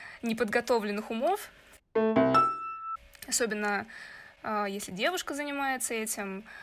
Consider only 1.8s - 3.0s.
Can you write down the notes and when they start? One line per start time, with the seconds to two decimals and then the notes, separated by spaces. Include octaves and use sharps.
1.95 A3
2.16 C2
2.34 E6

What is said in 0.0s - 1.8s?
неподготовленных умов,